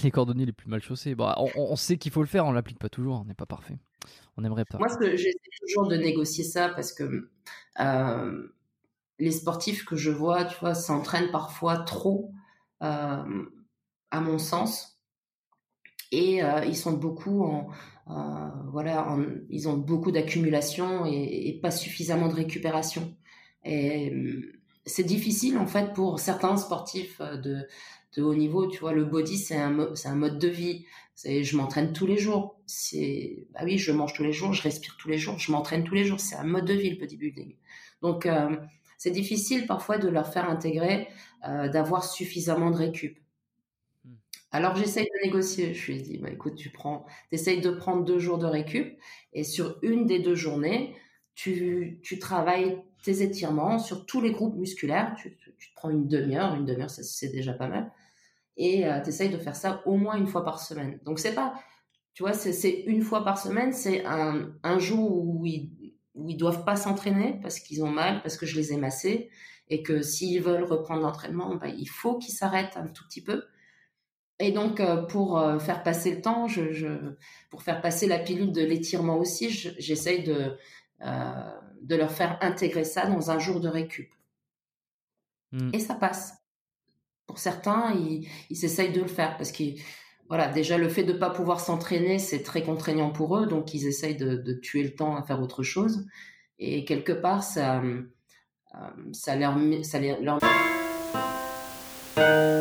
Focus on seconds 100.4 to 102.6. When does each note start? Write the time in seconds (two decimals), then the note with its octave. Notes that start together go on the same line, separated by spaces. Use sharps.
100.42 E4 F4 C#5 F5
101.14 C4
102.17 D#3 F#5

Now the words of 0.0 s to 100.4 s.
les cordonniers les plus mal chaussés. Bon, on, on sait qu'il faut le faire, on l'applique pas toujours, on n'est pas parfait. On aimerait pas. Moi, j'essaie toujours de négocier ça parce que euh, les sportifs que je vois, tu vois, s'entraînent parfois trop, à mon sens et euh, ils sont beaucoup en euh, voilà ils ont beaucoup d'accumulation et, pas suffisamment de récupération. Et euh, c'est difficile en fait pour certains sportifs de de haut niveau. Tu vois le body c'est un c'est un mode de vie. C'est je m'entraîne tous les jours. C'est bah oui je mange tous les jours je respire tous les jours je m'entraîne tous les jours. C'est un mode de vie le bodybuilding. Donc c'est difficile parfois de leur faire intégrer d'avoir suffisamment de récup alors j'essaye de négocier. Je lui ai dit, bah, écoute, tu prends, t'essayes de prendre deux jours de récup et sur une des deux journées, tu, tu travailles tes étirements sur tous les groupes musculaires. Tu, tu, te prends une demi-heure, une demi-heure, c'est déjà pas mal. Et euh, tu essayes de faire ça au moins une fois par semaine. Donc c'est pas, tu vois, c'est une fois par semaine, c'est un, un jour où ils, où ils doivent pas s'entraîner parce qu'ils ont mal, parce que je les ai massés et que s'ils veulent reprendre l'entraînement, bah, il faut qu'ils s'arrêtent un tout petit peu Et donc pour faire passer le temps, je, je, pour faire passer la pilule de l'étirement aussi, j'essaye de de leur faire intégrer ça dans un jour de récup. Hmm. Et ça passe. Pour certains, ils, ils s'essayent de le faire parce que voilà, déjà le fait de pas pouvoir s'entraîner, c'est très contraignant pour eux, donc ils essayent de, de, tuer le temps à faire autre chose. Et quelque part, ça, euh, ça leur met, ça leur